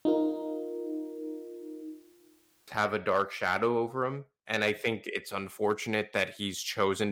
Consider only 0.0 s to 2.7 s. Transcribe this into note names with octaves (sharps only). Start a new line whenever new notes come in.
D#4 F4 A#4